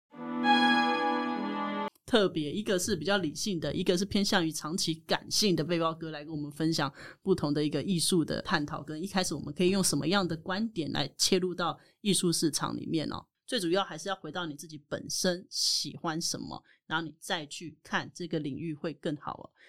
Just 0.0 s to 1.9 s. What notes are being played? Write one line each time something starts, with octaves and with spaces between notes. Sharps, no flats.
E3 B3 D4
G#5
G#3 D4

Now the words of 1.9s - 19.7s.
特别，一个是比较理性的，一个是偏向于长期感性的背包哥来跟我们分享不同的一个艺术的探讨，跟一开始我们可以用什么样的观点来切入到艺术市场里面哦。最主要还是要回到你自己本身喜欢什么，然后你再去看这个领域会更好哦。